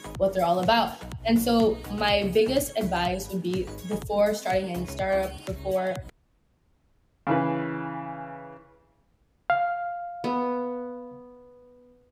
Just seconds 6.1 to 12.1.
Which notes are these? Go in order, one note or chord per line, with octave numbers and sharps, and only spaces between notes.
C#3 E3 B4
F5
B3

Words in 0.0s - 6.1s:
what they're all about. And so my biggest advice would be before starting any startup, before